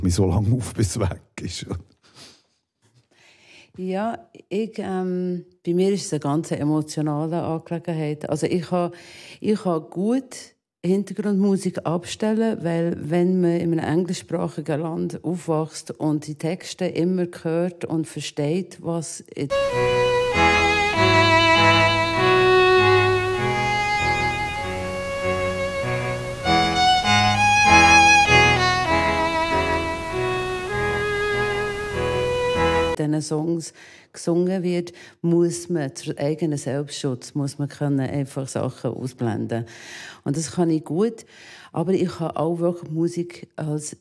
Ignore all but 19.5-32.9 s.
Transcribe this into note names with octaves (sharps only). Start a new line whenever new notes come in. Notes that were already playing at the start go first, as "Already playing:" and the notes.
Already playing: C#5
B2 F#3 B4
E2 E3 G#3 G#4
G#2 F#3 E4
G#2 E3 G#3
B2 F#3 F#4
G#2 G#3
B2 G#3 G#4
E2 B2 F#3
F#2 F#3 C#5
F#2 F#3
B2 F#3
E2 E3 G#3 F#5
F#5
G#2 G#3 F#5
G#5
E2 E3 G#3
E2 B2 F#3 G#4
F#4
E2 C#3 G#3 E4
E2 C#3 F#3
B2 F#3 F#4
E2 B2 G#3 G#4
B2 G#3
E2 B2 F#3 B4
E2 E3 G#3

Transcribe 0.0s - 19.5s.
mich so lange auf, bis es weg ist. Ja, ich, ähm, bei mir ist es eine ganz emotionale Angelegenheit. Also ich kann, ich kann gut Hintergrundmusik abstellen, weil wenn man in einem englischsprachigen Land aufwächst und die Texte immer hört und versteht, was in